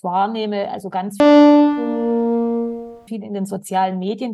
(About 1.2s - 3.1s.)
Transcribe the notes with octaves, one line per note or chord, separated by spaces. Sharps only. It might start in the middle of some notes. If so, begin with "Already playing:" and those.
Already playing: D4
A#3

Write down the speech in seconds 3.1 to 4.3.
viel in den sozialen Medien,